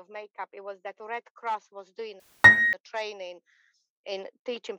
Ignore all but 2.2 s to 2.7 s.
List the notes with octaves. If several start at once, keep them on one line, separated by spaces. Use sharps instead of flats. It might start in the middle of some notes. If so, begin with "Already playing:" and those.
A#6